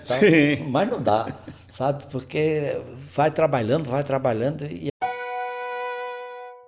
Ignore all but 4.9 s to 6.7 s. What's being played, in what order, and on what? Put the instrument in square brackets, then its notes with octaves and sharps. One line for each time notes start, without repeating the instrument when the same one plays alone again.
[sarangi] B4 [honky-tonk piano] F#5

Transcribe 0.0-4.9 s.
tal. Mas não dá, sabe? Porque vai trabalhando, vai trabalhando e